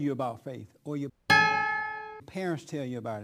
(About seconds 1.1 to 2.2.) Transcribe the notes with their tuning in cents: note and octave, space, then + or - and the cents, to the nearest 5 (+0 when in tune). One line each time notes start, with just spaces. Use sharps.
A4 -35 G#5 +0